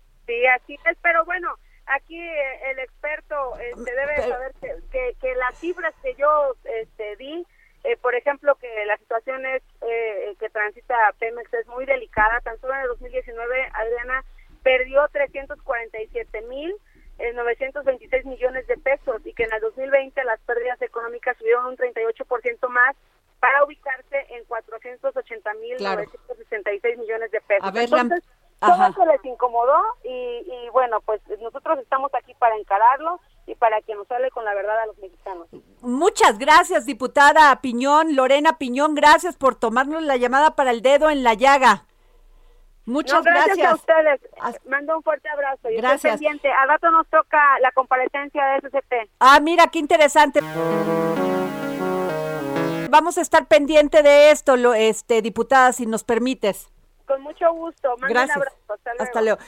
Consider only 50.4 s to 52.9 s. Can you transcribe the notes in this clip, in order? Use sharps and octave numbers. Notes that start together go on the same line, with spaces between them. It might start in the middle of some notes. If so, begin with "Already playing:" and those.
Already playing: D#3
E3
G#3
E3
F#3 C#4
C#4
F#3
D#3 D#4
C#3
E3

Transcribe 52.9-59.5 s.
Vamos a estar pendiente de esto, lo, este, diputada, si nos permites. Con mucho gusto. gracias. Un abrazo. Hasta luego.